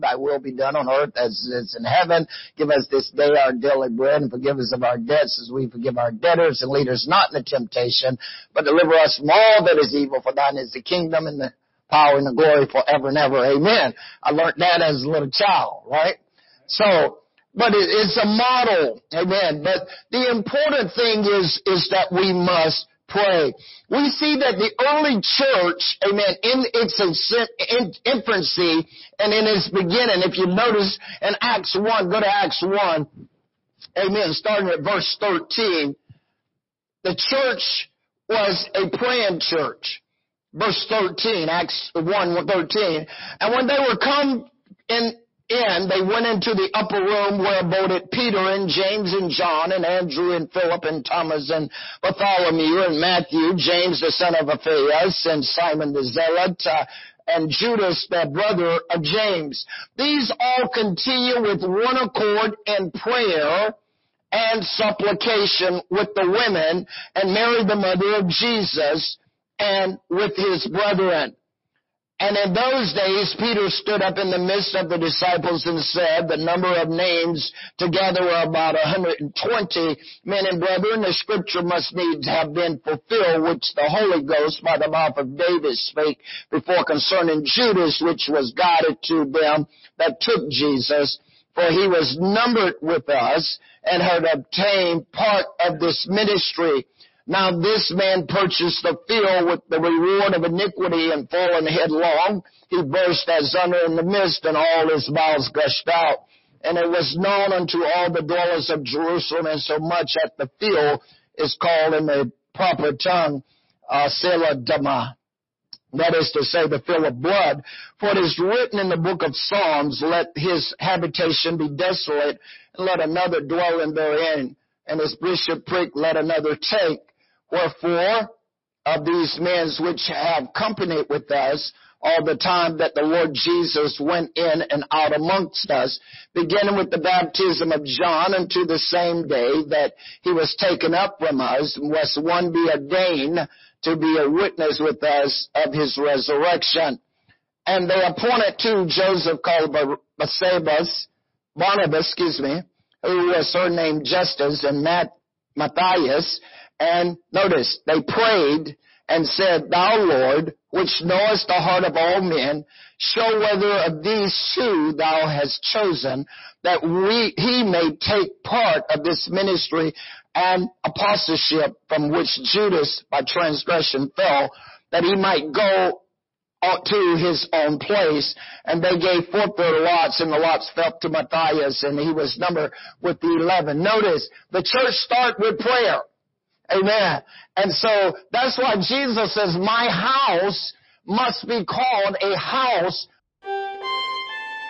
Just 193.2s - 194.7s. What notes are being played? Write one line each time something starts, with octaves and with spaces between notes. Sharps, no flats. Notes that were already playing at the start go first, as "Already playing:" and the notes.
G4
C6
A5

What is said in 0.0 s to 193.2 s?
thy will be done on earth as it is in heaven. Give us this day our daily bread and forgive us of our debts as we forgive our debtors and lead us not into temptation, but deliver us from all that is evil, for thine is the kingdom and the power and the glory forever and ever. Amen. I learned that as a little child, right? So, but it's a model. Amen. But the important thing is, is that we must pray. We see that the early church, amen, in its infancy and in its beginning, if you notice in Acts 1, go to Acts 1, amen, starting at verse 13, the church was a praying church. Verse 13, Acts 1, 13. And when they were come in in, they went into the upper room where abode Peter and James and John and Andrew and Philip and Thomas and Bartholomew and Matthew, James the son of Alphaeus and Simon the Zealot, uh, and Judas the brother of James. These all continue with one accord in prayer and supplication with the women and Mary the mother of Jesus and with his brethren. And in those days, Peter stood up in the midst of the disciples and said, the number of names together were about 120 men and brethren. The scripture must needs have been fulfilled, which the Holy Ghost by the mouth of David spake before concerning Judas, which was guided to them that took Jesus. For he was numbered with us and had obtained part of this ministry. Now this man purchased the field with the reward of iniquity and fallen headlong. He burst as under in the midst and all his bowels gushed out. And it was known unto all the dwellers of Jerusalem and so much that the field is called in the proper tongue, uh, Dama. That is to say, the field of blood. For it is written in the book of Psalms, let his habitation be desolate, and let another dwell in therein, and his bishopric let another take. Wherefore, of these men which have company with us all the time that the Lord Jesus went in and out amongst us, beginning with the baptism of John unto the same day that he was taken up from us, was one be ordained to be a witness with us of his resurrection. And they appointed to Joseph called Barsabbas, Barnabas, excuse me, who was surnamed Justus, and Matt, Matthias, and notice, they prayed and said, Thou Lord, which knowest the heart of all men, show whether of these two thou hast chosen, that we, he may take part of this ministry and apostleship from which Judas by transgression fell, that he might go to his own place, and they gave forth their lots, and the lots fell to Matthias, and he was numbered with the eleven. Notice, the church start with prayer. Amen. And so that's why Jesus says, my house must be called a house